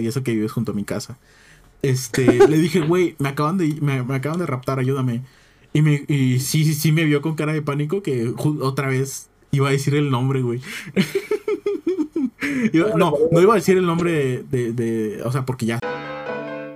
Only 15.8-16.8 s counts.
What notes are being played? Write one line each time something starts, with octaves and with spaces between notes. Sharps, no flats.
D2 B4
C5
D3 A3 B4
C5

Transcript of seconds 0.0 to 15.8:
Y eso que vives junto a mi casa. Este, le dije, güey, me acaban de, me, me acaban de raptar, ayúdame. Y, me, y sí, sí, sí me vio con cara de pánico que otra vez iba a decir el nombre, güey. Iba- no, no iba a decir el nombre de, de, de- O sea, porque ya